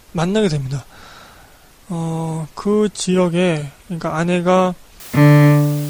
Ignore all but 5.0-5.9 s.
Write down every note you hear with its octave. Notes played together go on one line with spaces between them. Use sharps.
D3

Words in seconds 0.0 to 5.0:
만나게 됩니다. 어, 그 지역에 그러니까 아내가